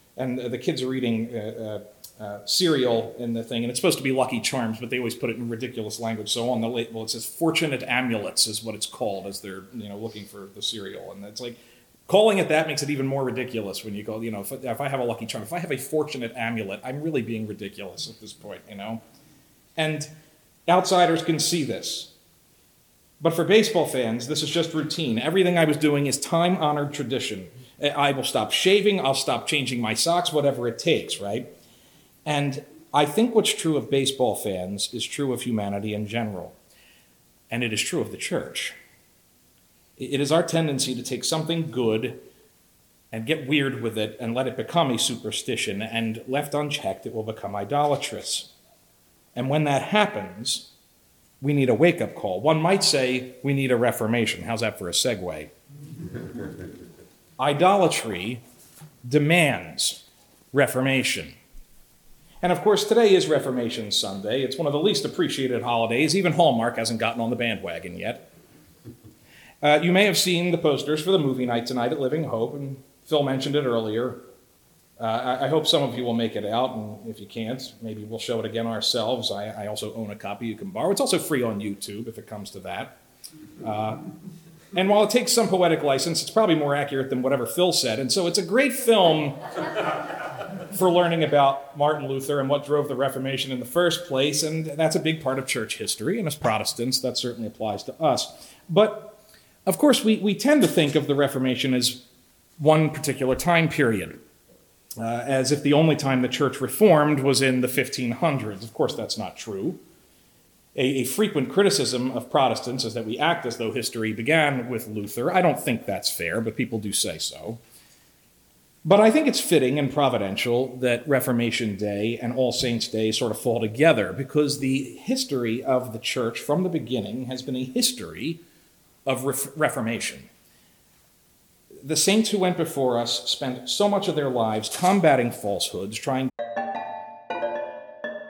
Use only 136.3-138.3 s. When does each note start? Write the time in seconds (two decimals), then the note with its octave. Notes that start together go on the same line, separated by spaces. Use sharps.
136.39 D5 F5
136.57 D#5 G5
136.75 F5 A5
137.30 F4 C5 F5 A5
137.42 D5
137.55 D#5
138.04 D#5